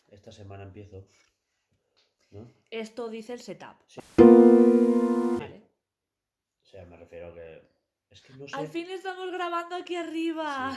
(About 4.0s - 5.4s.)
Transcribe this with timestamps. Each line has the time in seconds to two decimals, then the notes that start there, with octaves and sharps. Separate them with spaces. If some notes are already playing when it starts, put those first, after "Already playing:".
4.18 A#3 B3 F4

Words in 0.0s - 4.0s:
Esta semana empiezo. ¿No? Esto dice el setup, Sí.